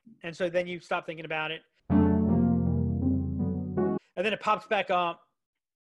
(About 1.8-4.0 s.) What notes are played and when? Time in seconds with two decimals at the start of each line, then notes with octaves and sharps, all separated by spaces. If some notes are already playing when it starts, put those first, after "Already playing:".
1.89 F2 C#3 F#3 A3 D4
2.26 F2 C3 F3 A#3
2.64 F2 C3 E3 G3 A#3
3.01 F2 C#3 E3 G3 C4
3.39 F#2 D3 F#3 B3
3.76 E3 G#3 C#4 F#4